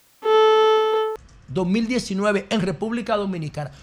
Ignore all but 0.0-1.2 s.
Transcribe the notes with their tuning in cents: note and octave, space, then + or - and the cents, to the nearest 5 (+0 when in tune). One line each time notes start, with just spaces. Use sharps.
A4 -15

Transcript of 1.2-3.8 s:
2019 en República Dominicana.